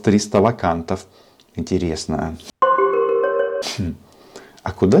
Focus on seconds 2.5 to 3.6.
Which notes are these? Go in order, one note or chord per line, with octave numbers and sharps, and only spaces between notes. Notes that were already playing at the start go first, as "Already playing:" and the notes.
C5 C6
G4
A#4
A#4
C#5
C#5